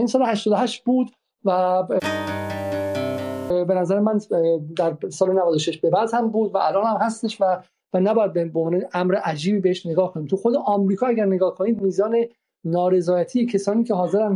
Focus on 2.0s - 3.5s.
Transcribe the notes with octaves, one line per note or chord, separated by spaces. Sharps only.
G2 D#4 D#5
G2
G3
G2
C3
C3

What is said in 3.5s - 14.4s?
به نظر من در سال 96 به بعد هم بود و الان هم هستش و و نباید به عنوان امر عجیبی بهش نگاه کنیم. تو خود آمریکا اگر نگاه کنید میزان نارضایتی کسانی که حاضرن